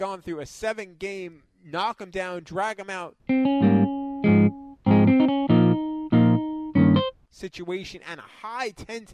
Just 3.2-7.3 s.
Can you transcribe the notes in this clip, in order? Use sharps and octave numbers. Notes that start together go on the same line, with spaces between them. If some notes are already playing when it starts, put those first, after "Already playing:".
C4
C#4
G#2 G3 A#3
G#2 F3 G#3
G#2 F3 G#3 C4
C4
D#4
C#4
A#2 F3 A#3 D#4
A#2 F3 A#3 D#4
G2 D#3 A#3 C#4
C5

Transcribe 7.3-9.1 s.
situation and a high tense